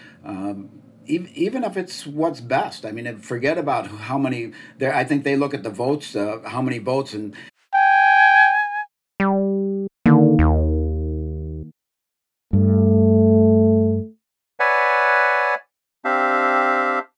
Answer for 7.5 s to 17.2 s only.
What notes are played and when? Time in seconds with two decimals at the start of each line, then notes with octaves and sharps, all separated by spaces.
7.74 G5 G#5
9.20 G3
10.06 D3 D#3 A#3
10.39 D#2
12.53 G2 A3
14.60 B4 C#5 D5 E5 F#5 G#5
16.05 C4 D4 G4 E5 F5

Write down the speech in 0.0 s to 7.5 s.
Um, even if it's what's best. I mean, forget about how many there. I think they look at the votes, uh, how many votes, and